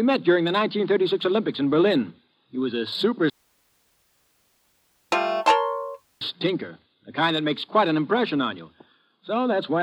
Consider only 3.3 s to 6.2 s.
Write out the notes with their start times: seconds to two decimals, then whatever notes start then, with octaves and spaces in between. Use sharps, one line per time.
5.12 G3 A3 F4
5.46 A#4 C#5 A5 C6